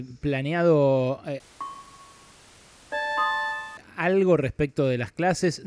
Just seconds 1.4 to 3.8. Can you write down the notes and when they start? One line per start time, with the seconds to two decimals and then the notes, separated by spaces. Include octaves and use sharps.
1.61 C#6
2.92 D5 A5
3.17 C6 D#6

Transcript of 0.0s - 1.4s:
planeado